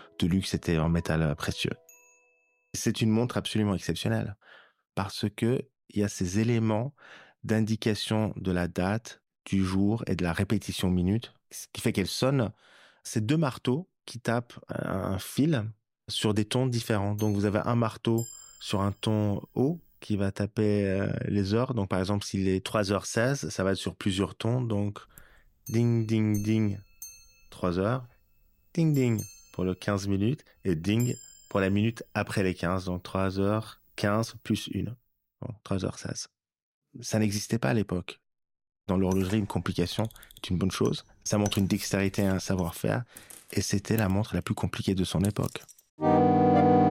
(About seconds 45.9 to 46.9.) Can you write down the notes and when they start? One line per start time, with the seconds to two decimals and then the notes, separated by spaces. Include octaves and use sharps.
46.01 G2 D#3 B3 D#4 G4
46.54 D5 F5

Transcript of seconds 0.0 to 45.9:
de luxe étaient en métal précieux. C'est une montre absolument exceptionnelle parce que il y a ces éléments d'indication de la date, du jour et de la répétition minute, ce qui fait qu'elle sonne. C'est deux marteaux qui tapent un fil sur des tons différents. Donc vous avez un marteau sur un ton haut qui va taper euh, les heures. Donc par exemple, s'il est 3h16, ça va être sur plusieurs tons. Donc ding ding ding 3 heures, ding ding pour le 15 minutes et ding pour la minute après les 15, donc 3h15 plus 1, 3h16. Ça n'existait pas à l'époque. Dans l'horlogerie, une complication est une bonne chose. Ça montre une dextérité et un savoir-faire, et c'était la montre la plus compliquée de son époque.